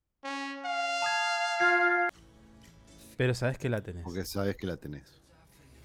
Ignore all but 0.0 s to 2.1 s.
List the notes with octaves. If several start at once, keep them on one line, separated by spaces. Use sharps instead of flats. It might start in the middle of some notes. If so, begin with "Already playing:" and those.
C#4
F5
A5 D#6 G#6
F4 F6 G#6 C7